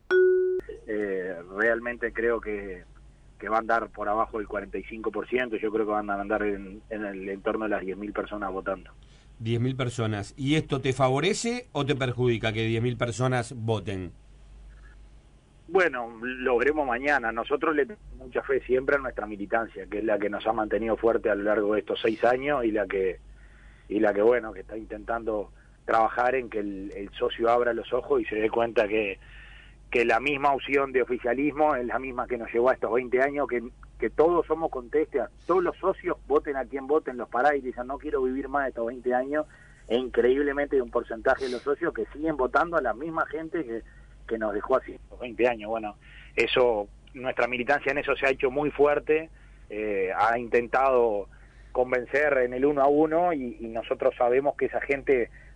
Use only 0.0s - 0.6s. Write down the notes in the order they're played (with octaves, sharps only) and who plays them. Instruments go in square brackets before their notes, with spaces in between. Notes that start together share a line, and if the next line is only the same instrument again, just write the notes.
[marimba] F#4